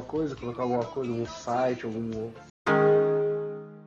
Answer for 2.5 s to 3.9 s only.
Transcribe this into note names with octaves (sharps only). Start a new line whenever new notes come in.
D#3 G#3 C#4 D#4